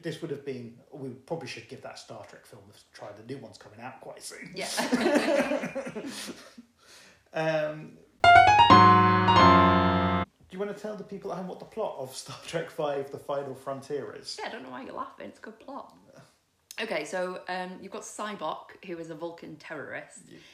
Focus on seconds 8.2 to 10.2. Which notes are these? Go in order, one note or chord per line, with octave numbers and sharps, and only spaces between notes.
F5
F#5
G#5
A#5
G#2 F#3 C6
A#5
F#2 F3 C6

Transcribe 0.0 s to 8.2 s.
this would have been. We probably should give that Star Trek film a try. The new one's coming out quite soon. Yeah. Um,